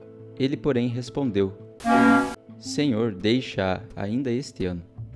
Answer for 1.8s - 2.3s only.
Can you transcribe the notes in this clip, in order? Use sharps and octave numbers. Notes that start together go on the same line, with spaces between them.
B2 A#3 C#4